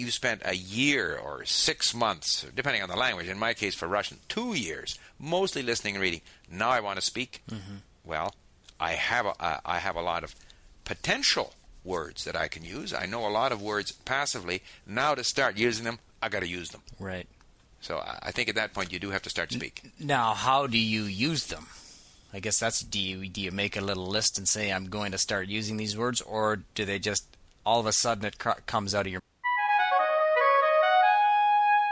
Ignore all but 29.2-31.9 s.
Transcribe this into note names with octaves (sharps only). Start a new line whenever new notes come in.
B5
G#5
G#5
F#5
C#5
D#5
D#5
B4
C#5
D#5
F#5
G#5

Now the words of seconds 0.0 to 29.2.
you spent a year or six months, depending on the language. In my case, for Russian, two years, mostly listening and reading. Now I want to speak. Well, I have a, uh, I have a lot of potential words that I can use. I know a lot of words passively. Now to start using them, I got to use them. Right. So I think at that point you do have to start speaking. Now, how do you use them? I guess that's do you do you make a little list and say I'm going to start using these words, or do they just all of a sudden it cr- comes out of your